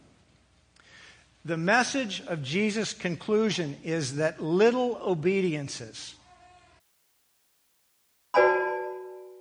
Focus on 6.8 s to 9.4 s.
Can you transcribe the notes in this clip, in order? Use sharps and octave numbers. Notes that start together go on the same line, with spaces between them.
F#4 B4 D5 G#5 A5 B5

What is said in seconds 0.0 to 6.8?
The message of Jesus' conclusion is that little obediences,